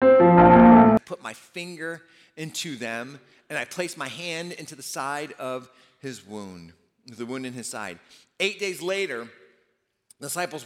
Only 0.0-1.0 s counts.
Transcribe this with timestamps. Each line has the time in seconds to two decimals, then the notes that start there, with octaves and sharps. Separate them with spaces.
0.02 C4
0.20 F3
0.38 A#1
0.55 A#2
0.72 A3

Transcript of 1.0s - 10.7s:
put my finger into them and I placed my hand into the side of his wound, the wound in his side. Eight days later, the disciples